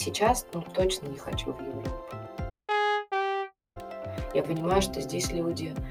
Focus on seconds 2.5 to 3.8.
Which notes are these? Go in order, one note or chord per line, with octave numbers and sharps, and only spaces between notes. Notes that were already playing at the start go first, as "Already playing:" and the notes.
G#4
G4